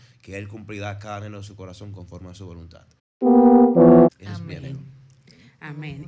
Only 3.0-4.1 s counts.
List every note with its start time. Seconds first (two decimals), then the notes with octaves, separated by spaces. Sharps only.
3.23 A#3 B3 G4
3.76 E3 F3 B3 C#5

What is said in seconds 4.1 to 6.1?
Amén. Amén.